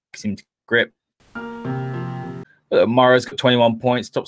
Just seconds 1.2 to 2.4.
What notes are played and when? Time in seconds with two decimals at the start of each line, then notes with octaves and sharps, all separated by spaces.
1.35 A#3 F6
1.65 C3
1.94 F3
2.23 C3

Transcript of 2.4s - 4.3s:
Uh, Mahrez got 21 points, top